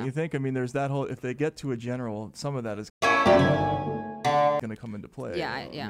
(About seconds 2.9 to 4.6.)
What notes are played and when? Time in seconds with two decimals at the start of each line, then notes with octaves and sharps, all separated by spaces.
3.02 A3 C#4 E4 A#4 F5 C#6
3.26 F#2 F#3 G4 D5 E5
3.39 G1 D#3 G#5
3.86 A3
4.25 D3